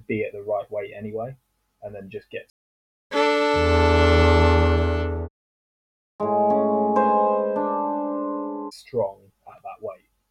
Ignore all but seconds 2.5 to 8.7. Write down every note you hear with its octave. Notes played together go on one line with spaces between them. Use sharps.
D4 A4
E2
A2 G#3
C#4
G#3 B4 C5 G#5
D4